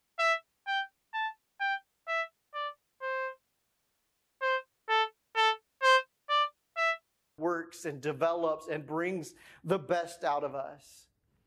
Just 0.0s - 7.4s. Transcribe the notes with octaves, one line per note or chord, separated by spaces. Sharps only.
E5
G5
A5
G5
E5
D5
C5
C5
A4
A4
C5
D5
E5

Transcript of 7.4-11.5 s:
works and develops and brings the best out of us.